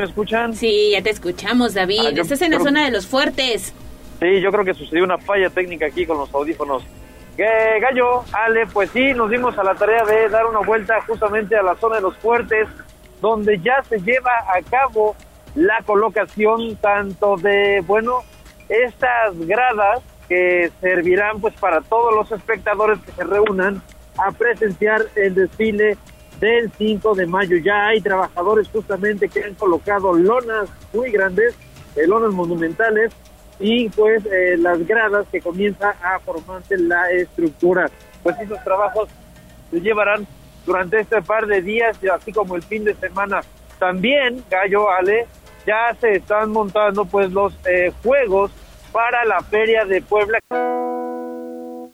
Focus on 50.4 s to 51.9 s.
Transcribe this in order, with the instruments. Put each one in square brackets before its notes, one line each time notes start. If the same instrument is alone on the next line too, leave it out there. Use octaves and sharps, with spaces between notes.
[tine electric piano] B3 E4 B4 F#5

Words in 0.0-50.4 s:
me escuchan? Sí, ya te escuchamos, David. Ah, Estás en la zona de los fuertes. Sí, yo creo que sucedió una falla técnica aquí con los audífonos. ¿Qué, gallo? Ale, pues sí, nos dimos a la tarea de dar una vuelta justamente a la zona de los fuertes, donde ya se lleva a cabo la colocación tanto de, bueno, estas gradas que servirán pues para todos los espectadores que se reúnan a presenciar el desfile del 5 de mayo. Ya hay trabajadores justamente que han colocado lonas muy grandes, eh, lonas monumentales, y pues eh, las gradas que comienza a formarse la estructura. Pues esos trabajos se llevarán durante este par de días, así como el fin de semana. También, Gallo Ale, ya se están montando pues los eh, juegos para la feria de Puebla